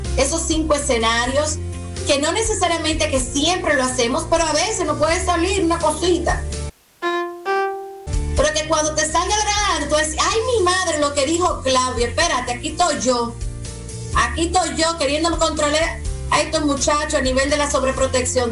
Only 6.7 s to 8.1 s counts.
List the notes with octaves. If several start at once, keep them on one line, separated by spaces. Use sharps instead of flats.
F4
G4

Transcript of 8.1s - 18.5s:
Pero que cuando te salga grande, tú dices, ay mi madre, lo que dijo Claudia, espérate, aquí estoy yo Aquí estoy yo queriendo controlar a estos muchachos a nivel de la sobreprotección.